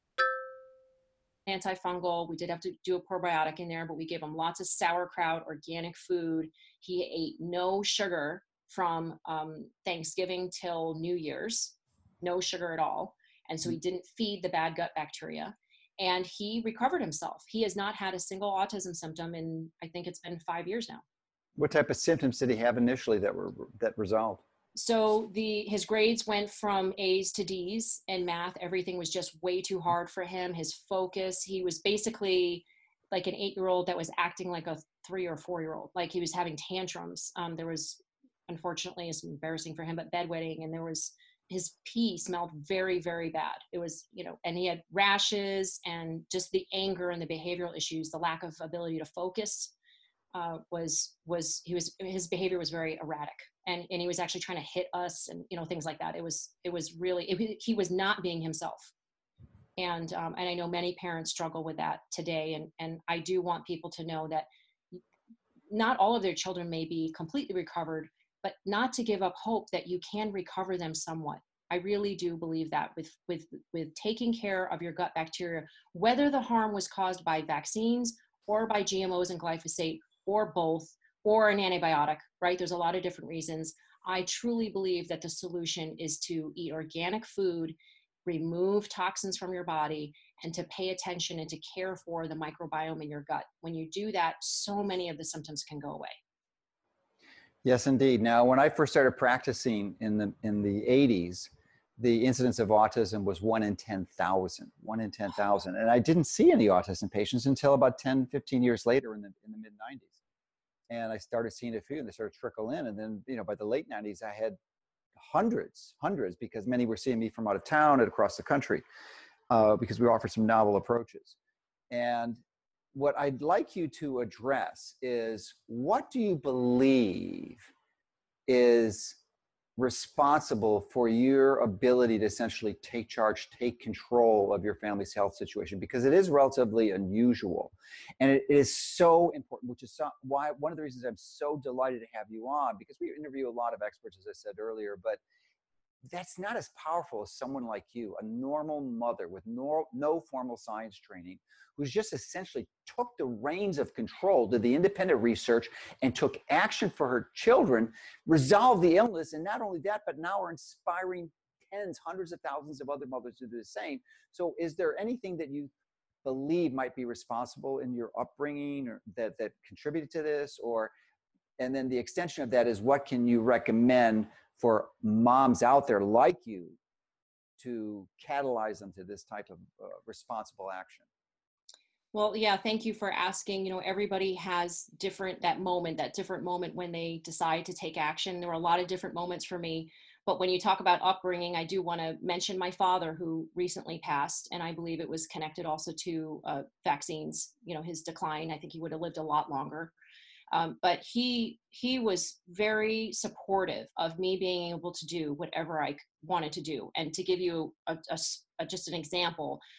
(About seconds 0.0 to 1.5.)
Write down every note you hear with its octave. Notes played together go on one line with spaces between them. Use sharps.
C5 E6 G6 A6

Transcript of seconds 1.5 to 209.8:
antifungal. We did have to do a probiotic in there but we gave him lots of sauerkraut organic food. He ate no sugar from um, thanksgiving till new year's. No sugar at all. And so he didn't feed the bad gut bacteria. And he recovered himself. He has not had a single autism symptom in i think it's been five years now. What type of symptoms did he have initially that were that resolved so the his grades went from A's to D's in math. Everything was just way too hard for him. His focus, he was basically like an eight-year-old that was acting like a three or four-year-old. Like he was having tantrums. Um, there was, unfortunately, it's embarrassing for him, but bedwetting, and there was his pee smelled very, very bad. It was, you know, and he had rashes and just the anger and the behavioral issues, the lack of ability to focus uh, was was he was his behavior was very erratic. And and he was actually trying to hit us and you know things like that. It was it was really it, he was not being himself. And um, and i know many parents struggle with that today. And and i do want people to know that not all of their children may be completely recovered but not to give up hope that you can recover them somewhat. I really do believe that with with with taking care of your gut bacteria whether the harm was caused by vaccines or by gmos and glyphosate or both or an antibiotic, right? There's a lot of different reasons. I truly believe that the solution is to eat organic food, remove toxins from your body, and to pay attention and to care for the microbiome in your gut. When you do that, so many of the symptoms can go away. Yes, indeed. Now, when I first started practicing in the in the 80s, the incidence of autism was one in 10,000, one in 10,000. And I didn't see any autism patients until about 10, 15 years later in the, in the mid 90s and I started seeing a few, and they started trickle in. And then, you know, by the late '90s, I had hundreds, hundreds, because many were seeing me from out of town and across the country, uh, because we offer some novel approaches. And what I'd like you to address is what do you believe is responsible for your ability to essentially take charge, take control of your family's health situation because it is relatively unusual. And it is so important, which is so, why one of the reasons I'm so delighted to have you on because we interview a lot of experts, as I said earlier, but that's not as powerful as someone like you, a normal mother with no, no formal science training, who's just essentially took the reins of control, did the independent research, and took action for her children, resolved the illness, and not only that, but now are inspiring tens, hundreds of thousands of other mothers to do the same. So, is there anything that you believe might be responsible in your upbringing or that that contributed to this, or and then the extension of that is what can you recommend for moms out there like you to catalyze them to this type of uh, responsible action? Well, yeah, thank you for asking. You know, everybody has different that moment, that different moment when they decide to take action. There were a lot of different moments for me. But when you talk about upbringing, I do want to mention my father who recently passed, and I believe it was connected also to uh, vaccines. You know, his decline. I think he would have lived a lot longer. Um, but he he was very supportive of me being able to do whatever I wanted to do. And to give you a, a, a, just an example,